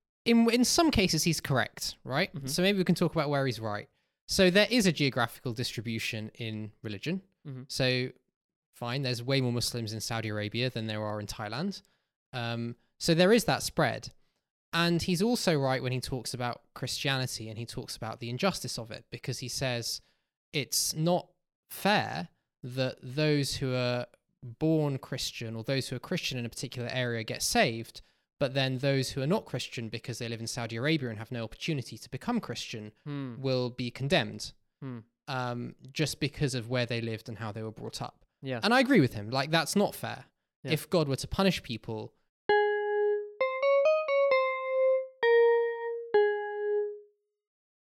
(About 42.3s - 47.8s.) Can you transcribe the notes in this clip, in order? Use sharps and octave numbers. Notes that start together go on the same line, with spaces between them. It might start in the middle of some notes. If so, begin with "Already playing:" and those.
G#4
C5
C#5
D#5
C#5
C5
A#4
G#4